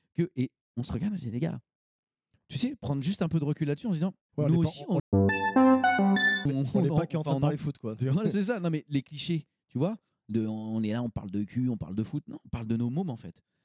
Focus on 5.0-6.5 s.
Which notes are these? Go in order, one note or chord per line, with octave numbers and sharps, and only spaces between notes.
G2
A5
C4
F#5
G3
A6